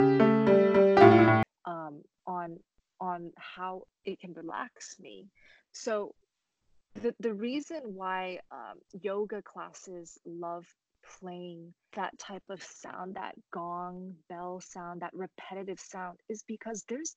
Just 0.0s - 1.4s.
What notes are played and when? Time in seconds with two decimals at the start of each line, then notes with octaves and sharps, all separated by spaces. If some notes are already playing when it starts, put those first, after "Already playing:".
Already playing: C#3 G4
0.20 A3
0.47 G3
0.74 G3
0.97 G4
1.00 A2 F4
1.11 F4
1.18 E4
1.27 A2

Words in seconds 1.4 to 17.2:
um, on on how it can relax me. So the the reason why um, yoga classes love playing that type of sound, that gong bell sound, that repetitive sound, is because there's